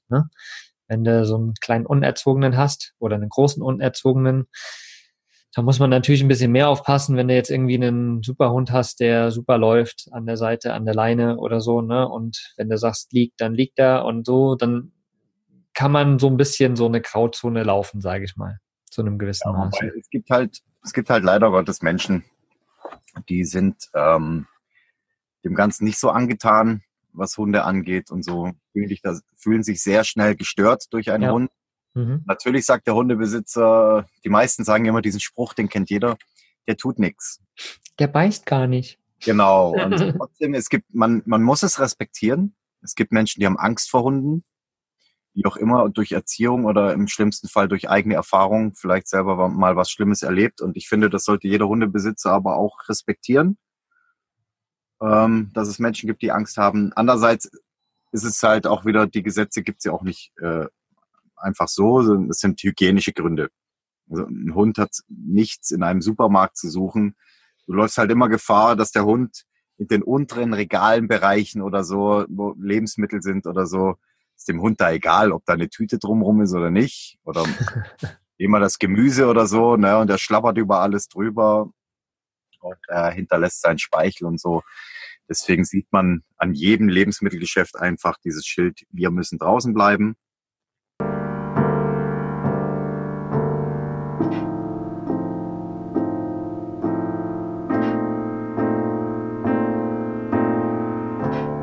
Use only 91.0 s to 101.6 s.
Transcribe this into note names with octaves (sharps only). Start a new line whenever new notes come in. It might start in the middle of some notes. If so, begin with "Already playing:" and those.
Already playing: D2 D3 G3 A#3
D2 D3 G3 A#3
D2 D3 G3 A#3
D2 D3 G3 A#3
A2 F3 C4 D#4
A2 F3 C4 D#4
A2 F3 C4 D#4
A2 F3 C4 D#4
A#2 A3 C4 D#4
A#2 A3 C4 D#4
A#2 A3 C4 D#4
A#2 A3 C4 D#4
D2 D3 A3 C4